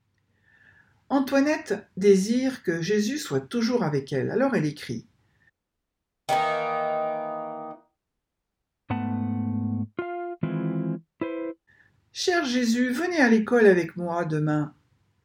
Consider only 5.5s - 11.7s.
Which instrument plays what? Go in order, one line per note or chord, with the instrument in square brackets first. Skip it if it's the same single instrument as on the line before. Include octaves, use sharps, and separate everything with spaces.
[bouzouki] D#3 E3 A#3 D#4
[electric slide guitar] G#2 A3 B3 F#5 A5
F4 F5
D#3 E3 G#3 C4 E4 F4
E4 B4 C5